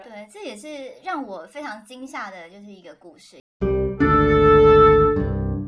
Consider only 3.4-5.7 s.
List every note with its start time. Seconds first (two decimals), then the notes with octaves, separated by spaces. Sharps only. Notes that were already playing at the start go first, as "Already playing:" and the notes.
3.61 C2 G3
4.00 G#1 D2 D4 A4
5.16 C2 G2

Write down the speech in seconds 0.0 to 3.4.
对，这也是让我非常惊吓的，就是一个故事。